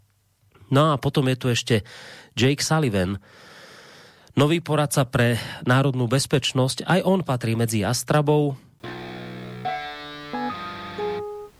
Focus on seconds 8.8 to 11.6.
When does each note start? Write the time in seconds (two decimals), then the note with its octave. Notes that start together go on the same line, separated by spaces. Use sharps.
8.84 B1 D#4 F4
9.65 D3 E5 F#5
10.33 B3 G#5
10.50 G2 F3 D#6
10.98 G#4